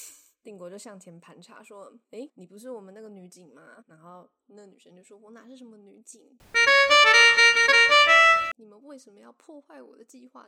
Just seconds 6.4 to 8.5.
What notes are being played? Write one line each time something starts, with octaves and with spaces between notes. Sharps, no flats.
A#4
C#5
D5
A4
A#4
A#4
A#4
C#5
A#4
D5
E5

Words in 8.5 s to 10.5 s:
你们为什么要破坏我的计划？